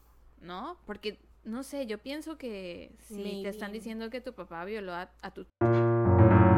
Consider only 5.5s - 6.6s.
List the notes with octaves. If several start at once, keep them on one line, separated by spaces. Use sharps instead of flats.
A#2
F#2
A2
F#2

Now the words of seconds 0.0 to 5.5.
¿no? Porque, no sé, yo pienso que si Maybe. te están diciendo que tu papá violó a, a tu...